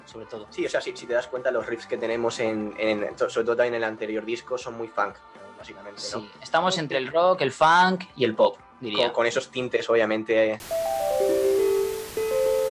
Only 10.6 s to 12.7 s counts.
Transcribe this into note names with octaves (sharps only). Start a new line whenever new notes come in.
E5
G5
D5
C5
G4
E4
G4
A4
A4
C5
A4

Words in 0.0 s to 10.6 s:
sobre todo. Sí, o sea, si, si te das cuenta, los riffs que tenemos en, en- sobre todo también en el anterior disco, son muy funk, básicamente, ¿no? Sí, estamos entre el rock, el funk y el pop, diría. Con, con esos tintes, obviamente,